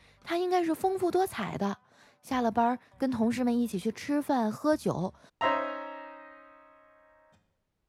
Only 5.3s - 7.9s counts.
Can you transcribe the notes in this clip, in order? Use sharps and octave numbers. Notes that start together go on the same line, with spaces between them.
C#4 D#4 C5 E5 A#5